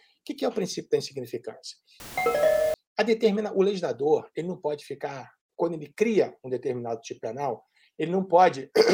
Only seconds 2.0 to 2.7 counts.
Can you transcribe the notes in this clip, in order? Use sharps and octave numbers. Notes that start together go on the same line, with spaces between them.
F#5
A#4
D5
D#5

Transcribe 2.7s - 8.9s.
A determina, o legislador ele não pode ficar quando ele cria um determinado tipo penal, ele não pode